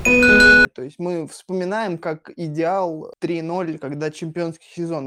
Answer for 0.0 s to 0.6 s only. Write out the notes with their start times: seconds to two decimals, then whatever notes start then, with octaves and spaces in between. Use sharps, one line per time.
0.05 B3 D#7
0.23 F#6
0.29 G#3
0.40 F#6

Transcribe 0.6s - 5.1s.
То есть мы вспоминаем как идеал 3-0, когда чемпионский сезон.